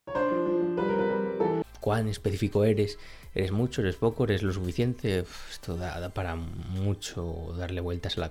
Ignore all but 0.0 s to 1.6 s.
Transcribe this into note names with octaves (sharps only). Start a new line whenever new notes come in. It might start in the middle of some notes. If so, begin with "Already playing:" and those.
C#5
D4 C5
F3
F3
F3
G3 B4
C4 A#4
B4
G3
G3
E3 A4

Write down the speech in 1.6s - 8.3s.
cuán específico eres, eres mucho, eres poco, eres lo suficiente, esto da, para mucho darle vueltas a la